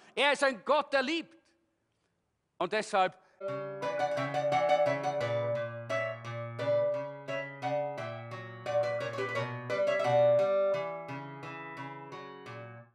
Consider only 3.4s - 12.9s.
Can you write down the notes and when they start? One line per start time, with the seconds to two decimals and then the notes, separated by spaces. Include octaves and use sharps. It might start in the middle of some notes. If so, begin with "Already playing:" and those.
Already playing: G3
3.48 C#3
3.82 E3 B4 D5
3.99 D5 F#5
4.11 F#5
4.17 C#3 E5 G5
4.34 D5 F#5
4.52 E3 D5 F#5
4.69 D5 F#5
4.86 C#3 C#5 E5
5.03 D5 F#5
5.20 A#2 B4 D5
5.55 A#2
5.89 A#2 C#5 E5
6.24 A#2
6.59 C#3 B4 D5
6.94 C#3
7.28 C#3 C#5 E5
7.62 C#3 D5 F#5
7.97 A#2 E5 G5
8.31 F#3
8.66 A#2 D5 F#5
8.83 B4 D5
9.00 A#2 A#4 C#5
9.13 C#5
9.18 G4 B4
9.29 B4
9.35 B2 A#4 C#5
9.70 G3 B4 D5
9.87 C#5 E5
9.99 E5
10.04 B2 D5 F#5
10.39 G3
10.74 E3
11.08 C#3
11.43 E3
11.77 C#3
12.12 F#3
12.46 A#2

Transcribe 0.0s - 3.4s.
Er ist ein Gott, der liebt. Und deshalb